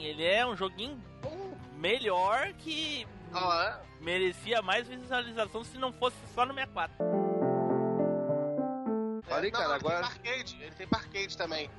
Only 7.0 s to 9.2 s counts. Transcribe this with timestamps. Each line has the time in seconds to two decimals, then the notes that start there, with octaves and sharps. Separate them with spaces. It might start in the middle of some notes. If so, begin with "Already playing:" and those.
Already playing: F3 A3 D4
7.13 G3
7.42 C3
7.69 C3
7.99 D4
8.29 D3
8.57 C4
8.86 A3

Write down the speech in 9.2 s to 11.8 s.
é? Olha aí, Não, cara, ele tem agora- parquete, ele tem parquete também.